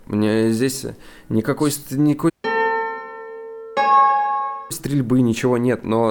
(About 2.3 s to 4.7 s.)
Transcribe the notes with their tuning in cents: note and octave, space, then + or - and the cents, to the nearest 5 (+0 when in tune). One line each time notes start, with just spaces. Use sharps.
C4 +0 A4 +40
C#5 -25 G#5 +0